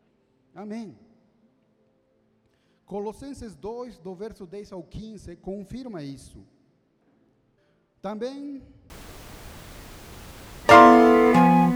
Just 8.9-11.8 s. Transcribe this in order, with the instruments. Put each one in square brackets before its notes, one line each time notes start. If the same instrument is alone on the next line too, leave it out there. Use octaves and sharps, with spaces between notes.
[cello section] B3 [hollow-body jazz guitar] E4 E5 A#5 [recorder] A4 [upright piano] D5 F5 C6
[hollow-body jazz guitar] F3 [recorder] G#5